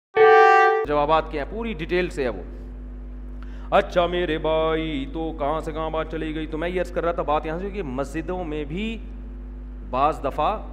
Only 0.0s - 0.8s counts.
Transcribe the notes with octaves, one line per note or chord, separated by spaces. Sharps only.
F#4 G4 A4